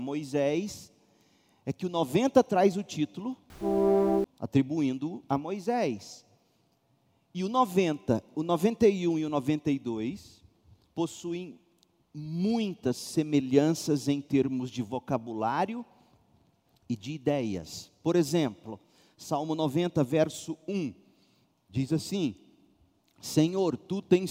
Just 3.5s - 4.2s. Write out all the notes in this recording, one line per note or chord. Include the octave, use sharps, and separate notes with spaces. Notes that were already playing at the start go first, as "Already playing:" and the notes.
G3 E4 G4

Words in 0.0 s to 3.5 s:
Moisés é que o 90 traz o título